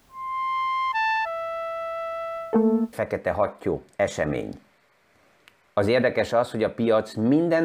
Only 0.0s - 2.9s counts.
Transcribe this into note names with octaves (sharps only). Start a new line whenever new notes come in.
C6
A5
E5
A3 A#3 A4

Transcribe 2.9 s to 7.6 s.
fekete hattyú esemény. Az érdekes az, hogy a piac minden